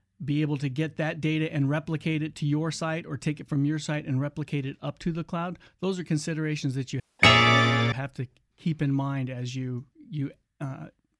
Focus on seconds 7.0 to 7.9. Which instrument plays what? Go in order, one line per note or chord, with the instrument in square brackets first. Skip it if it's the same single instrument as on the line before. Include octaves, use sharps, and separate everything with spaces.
[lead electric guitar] A#2 [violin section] C#4 D6 A6 [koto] G#4 E5 [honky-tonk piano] C#7 F7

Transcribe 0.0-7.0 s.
be able to get that data and replicate it to your site or take it from your site and replicate it up to the cloud, those are considerations that you